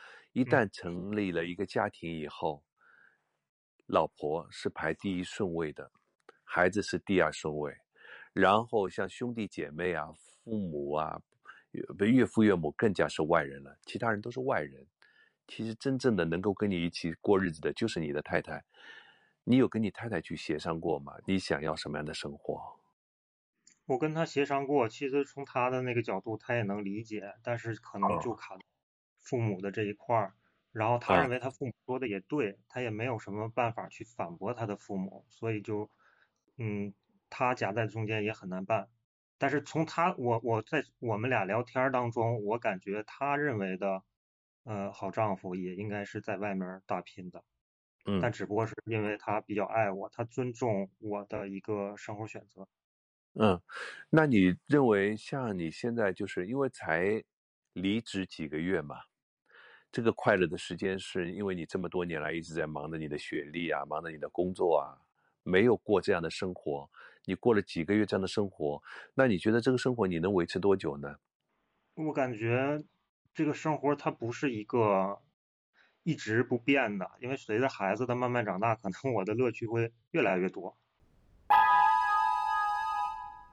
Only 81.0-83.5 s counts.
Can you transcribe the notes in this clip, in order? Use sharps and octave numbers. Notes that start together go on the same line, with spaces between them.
G#5 A5 B5 D#6 G#6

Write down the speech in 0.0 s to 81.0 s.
一旦成立了一个家庭以后，老婆是排第一顺位的，孩子是第二顺位，然后像兄弟姐妹啊、父母啊、岳岳父岳母更加是外人了，其他人都是外人。其实真正的能够跟你一起过日子的，就是你的太太。你有跟你太太去协商过吗？你想要什么样的生活？我跟他协商过，其实从他的那个角度，他也能理解，但是可能就卡父母的这一块儿。然后他啊认为他父母说的也对，他也没有什么办法去反驳他的父母，所以就，嗯，他夹在中间也很难办。但是从他我我在我们俩聊天当中，我感觉他认为的，呃，好丈夫也应该是在外面打拼的，嗯但只不过是因为他比较爱我，他尊重我的一个生活选择。嗯，那你认为像你现在就是因为才离职几个月嘛，这个快乐的时间是因为你这么多年来一直在忙着你的学历啊，忙着你的工作啊，没有过这样的生活。你过了几个月这样的生活，那你觉得这个生活你能维持多久呢？我感觉这个生活它不是一个一直不变的，因为随着孩子的慢慢长大，可能我的乐趣会越来越多。